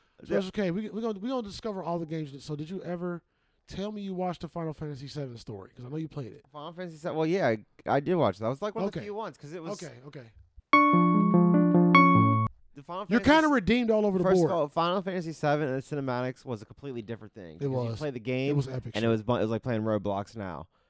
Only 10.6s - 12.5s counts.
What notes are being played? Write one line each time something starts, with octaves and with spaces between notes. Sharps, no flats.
D4 C#6
F3
G#3
F3
D4
F3
C#4 C#6
A2